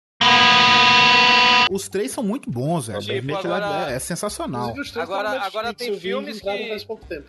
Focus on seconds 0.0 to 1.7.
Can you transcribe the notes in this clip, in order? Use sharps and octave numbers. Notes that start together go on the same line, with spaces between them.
A#3 B3